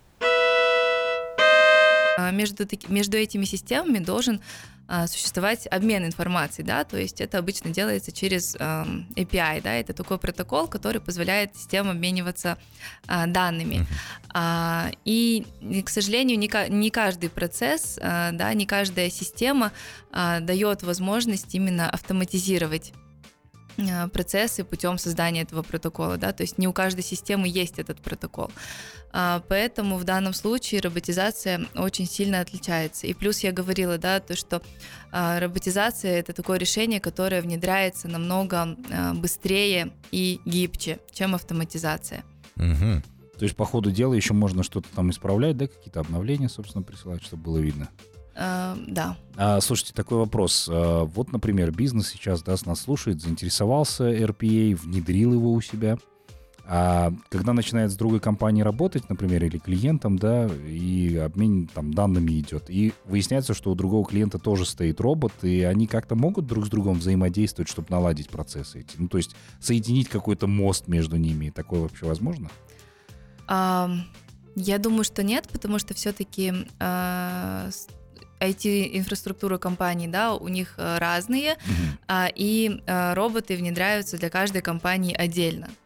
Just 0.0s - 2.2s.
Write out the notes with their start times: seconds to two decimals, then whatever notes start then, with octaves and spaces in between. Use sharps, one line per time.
0.21 B4 E5
1.38 C5 D#5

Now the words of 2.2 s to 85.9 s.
между, между этими системами должен существовать обмен информацией, да, то есть это обычно делается через API, да, это такой протокол, который позволяет системам обмениваться данными. Uh-huh. И, к сожалению, не каждый процесс, да, не каждая система дает возможность именно автоматизировать процессы путем создания этого протокола, да, то есть не у каждой системы есть этот протокол. А, поэтому в данном случае роботизация очень сильно отличается. И плюс я говорила, да, то, что а, роботизация это такое решение, которое внедряется намного а, быстрее и гибче, чем автоматизация. Угу. То есть по ходу дела еще можно что-то там исправлять, да, какие-то обновления, собственно, присылать, чтобы было видно. Э, да. А, слушайте, такой вопрос. А, вот, например, бизнес сейчас да, нас слушает, заинтересовался RPA, внедрил его у себя. А когда начинает с другой компанией работать, например, или клиентом, да, и обмен там данными идет, и выясняется, что у другого клиента тоже стоит робот, и они как-то могут друг с другом взаимодействовать, чтобы наладить процессы эти. Ну, то есть соединить какой-то мост между ними. Такое вообще возможно? Um... Я думаю, что нет, потому что все-таки э, IT-инфраструктура компаний, да, у них э, разные, mm-hmm. и э, роботы внедряются для каждой компании отдельно.